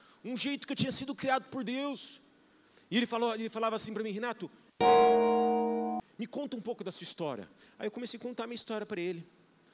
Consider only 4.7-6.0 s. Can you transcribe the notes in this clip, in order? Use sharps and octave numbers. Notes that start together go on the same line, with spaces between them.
A2 D#4 A#4 F#5 G#5 C6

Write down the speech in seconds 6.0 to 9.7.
me conta um pouco da sua história. Aí eu comecei a contar a minha história para ele.